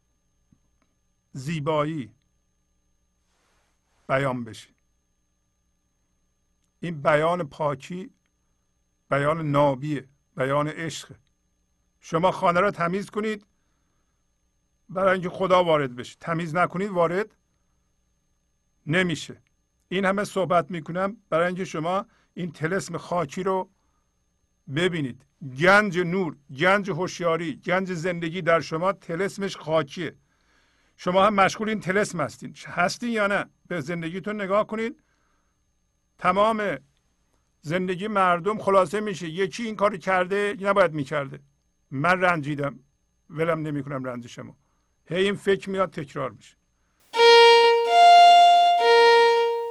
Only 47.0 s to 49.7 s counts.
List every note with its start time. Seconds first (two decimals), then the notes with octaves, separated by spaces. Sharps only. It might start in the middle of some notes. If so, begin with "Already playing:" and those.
47.15 A#4
47.88 F5
48.80 A#4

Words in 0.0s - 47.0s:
زیبایی بیان بشه. این بیان پاکی بیان نابیه بیان عشق. شما خانه را تمیز کنید. برای اینکه خدا وارد بشه. تمیز نکنید وارد نمیشه. این همه صحبت می‌کنم برای اینکه شما این تلسم خاکی رو ببینید. گنج نور گنج هوشیاری گنج زندگی در شما تلسمش خاکیه. شما هم مشغول این تلسم هستین. هستین یا نه؟ به زندگیتون نگاه کنید. تمام زندگی مردم خلاصه میشه. یکی این کار کرده نباید می‌کرده. من رنجیدم. ولم نمی‌کنم رنجشمو. هی این فکر میاد تکرار میشه.